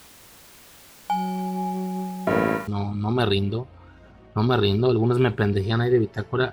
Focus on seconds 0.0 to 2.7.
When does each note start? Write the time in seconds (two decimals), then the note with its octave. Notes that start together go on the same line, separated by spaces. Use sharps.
1.10 F#3 G#5
2.27 A1 G2 A#3